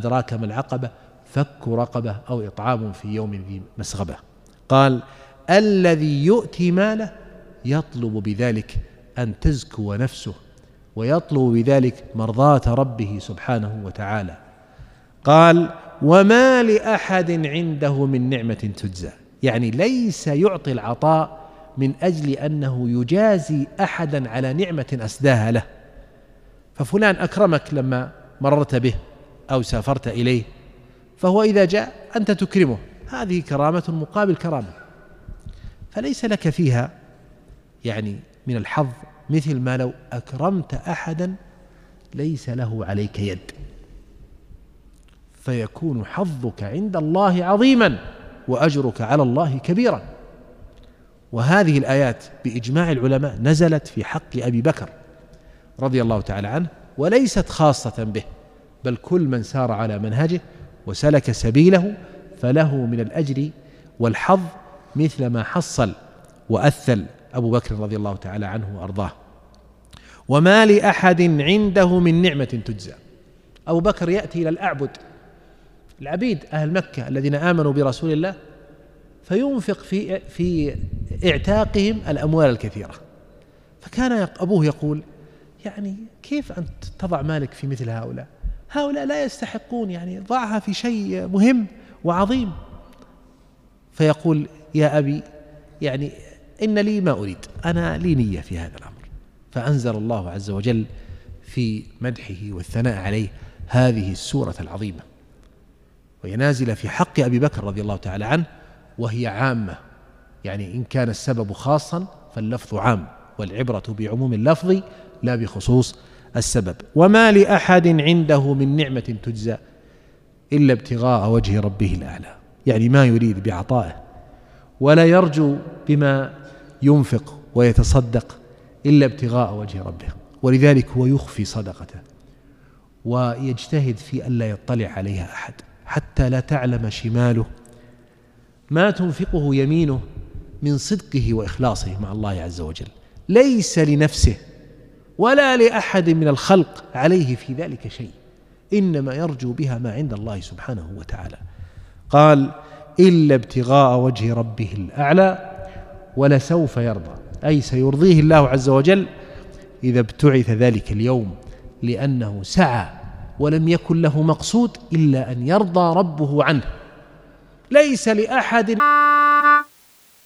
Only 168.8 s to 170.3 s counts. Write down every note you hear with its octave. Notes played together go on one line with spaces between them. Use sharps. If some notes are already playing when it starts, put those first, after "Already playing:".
Already playing: D4
D4